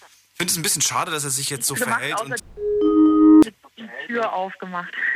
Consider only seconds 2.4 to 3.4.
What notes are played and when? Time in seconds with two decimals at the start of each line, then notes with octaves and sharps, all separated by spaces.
2.57 G#4
2.81 D#4
3.06 D#4